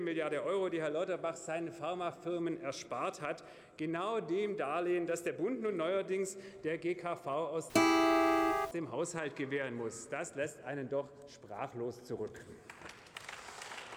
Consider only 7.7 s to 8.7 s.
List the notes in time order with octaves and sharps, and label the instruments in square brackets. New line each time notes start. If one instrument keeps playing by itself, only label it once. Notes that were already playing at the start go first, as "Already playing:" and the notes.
[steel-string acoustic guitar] E4 [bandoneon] G4 G#4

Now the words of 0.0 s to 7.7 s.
Milliarde Euro, die Herr Lauterbach seinen Pharmafirmen erspart hat, genau dem Darlehen, das der Bund nun neuerdings der GKV aus